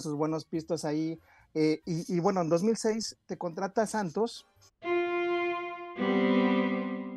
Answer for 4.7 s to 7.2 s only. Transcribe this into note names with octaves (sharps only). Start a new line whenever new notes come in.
F4
G3 B3 C4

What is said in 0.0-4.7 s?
sus buenos pistos ahí. Eh, y, bueno, en 2006 te contrata Santos,